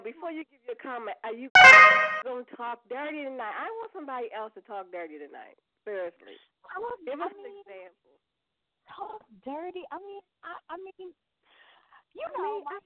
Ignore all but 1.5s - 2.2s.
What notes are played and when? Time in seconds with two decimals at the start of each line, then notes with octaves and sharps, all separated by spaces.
1.55 F#5
1.64 C5
1.73 D#5